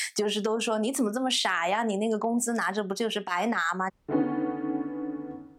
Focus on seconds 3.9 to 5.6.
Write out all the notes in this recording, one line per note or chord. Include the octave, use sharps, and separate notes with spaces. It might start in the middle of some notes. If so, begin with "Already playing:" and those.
D3 D#3 B3 C#4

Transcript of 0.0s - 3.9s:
就是都说你怎么这么傻呀？你那个工资拿着不就是白拿吗？